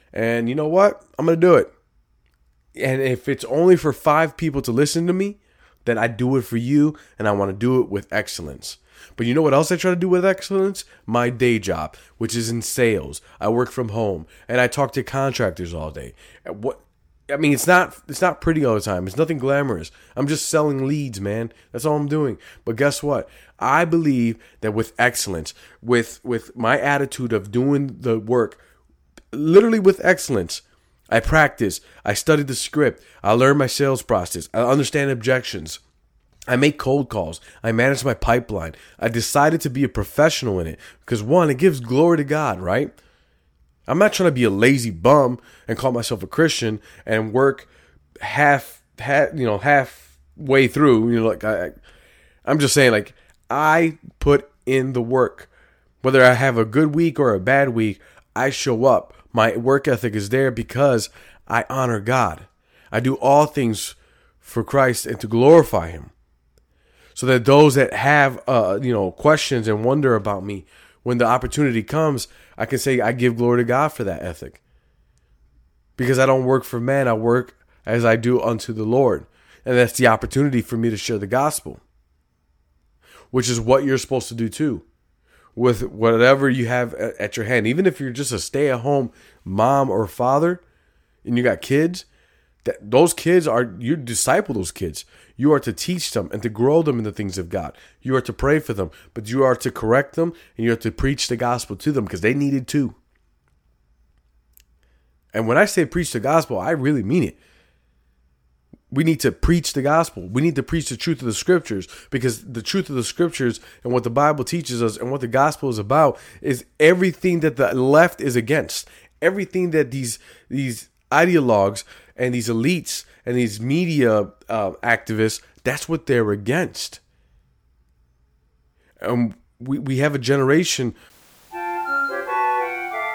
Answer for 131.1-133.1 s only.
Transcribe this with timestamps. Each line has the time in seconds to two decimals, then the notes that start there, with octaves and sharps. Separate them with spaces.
131.52 F4 G5 A5
131.85 C#4 F6
132.08 F4 G4 C5 C#5
132.26 F#4 B4 A5 C#6
132.60 F4 F#5 G5
132.91 A4 E5 F5 D6